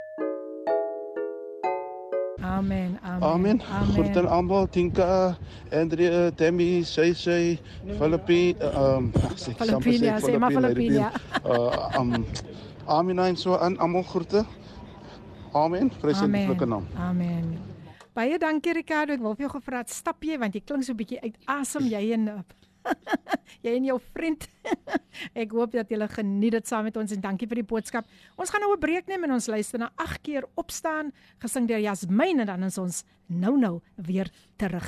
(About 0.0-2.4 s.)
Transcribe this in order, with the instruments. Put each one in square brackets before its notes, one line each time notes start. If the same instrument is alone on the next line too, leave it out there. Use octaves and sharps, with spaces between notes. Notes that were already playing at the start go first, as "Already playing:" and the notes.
Already playing: [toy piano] D#5
D#4 F#4 A4 C#5
E4 G#4 B4 E5 G#5
E4 G#4 B4
F#4 A4 C#5 F#5 A5
F#4 A4 C#5